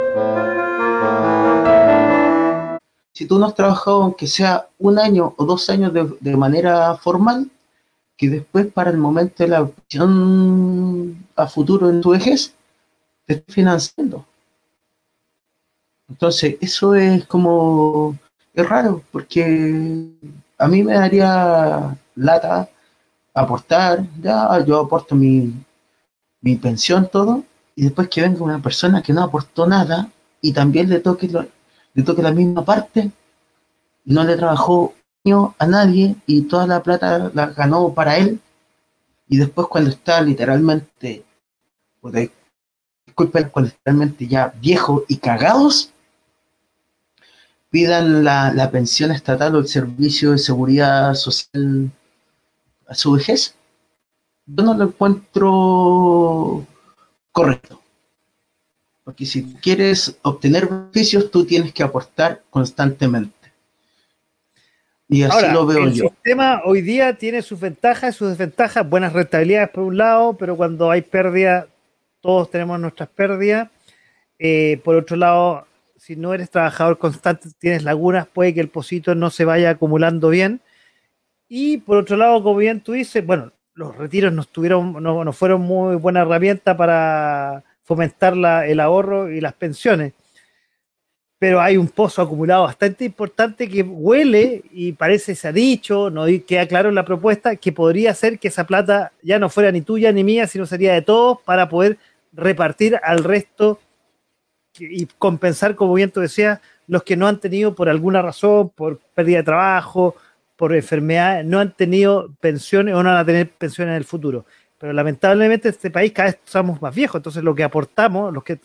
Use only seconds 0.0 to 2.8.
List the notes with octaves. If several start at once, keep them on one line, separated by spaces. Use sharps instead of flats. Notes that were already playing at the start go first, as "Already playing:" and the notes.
Already playing: C5
A2
F4
F4
A#3
A2
E3
A#3
A2 E5
D4
E3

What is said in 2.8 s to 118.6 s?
si tú no has trabajado aunque sea un año o dos años de, de manera formal, que después para el momento de la opción a futuro en tu vejez te esté financiando. Entonces, eso es como, es raro, porque a mí me daría lata aportar, ya yo aporto mi, mi pensión, todo, y después que venga una persona que no aportó nada y también le toque, le toque la misma parte, no le trabajó a nadie y toda la plata la ganó para él, y después cuando está literalmente, pues, disculpen, cuando literalmente ya viejo y cagados, pidan la, pensión estatal o el servicio de seguridad social a su vejez, yo no lo encuentro correcto. Porque si quieres obtener beneficios, tú tienes que aportar constantemente. Y así lo veo yo. El sistema hoy día tiene sus ventajas y sus desventajas, buenas rentabilidades por un lado, pero cuando hay pérdida, todos tenemos nuestras pérdidas. Eh, por otro lado, si no eres trabajador constante, tienes lagunas, puede que el posito no se vaya acumulando bien. Y por otro lado, como bien tú dices, bueno, los retiros no, tuvieron, no, fueron muy buena herramienta para fomentar el ahorro y las pensiones. Pero hay un pozo acumulado bastante importante que huele y parece, se ha dicho, no queda claro en la propuesta, que podría ser que esa plata ya no fuera ni tuya ni mía, sino sería de todos para poder repartir al resto y compensar, como bien tú decías, los que no han tenido por alguna razón, por pérdida de trabajo, por enfermedad, no han tenido pensiones o no van a tener pensiones en el futuro. Pero lamentablemente este país cada vez somos más viejos, entonces lo que aportamos, los que,